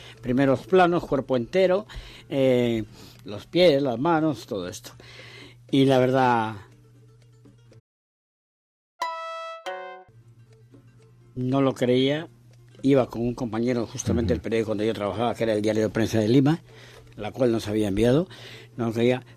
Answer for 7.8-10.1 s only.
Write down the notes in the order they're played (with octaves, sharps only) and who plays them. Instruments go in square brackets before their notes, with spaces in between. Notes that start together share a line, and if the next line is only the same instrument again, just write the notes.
[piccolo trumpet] E5 [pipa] B5
[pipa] F#3 [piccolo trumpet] C5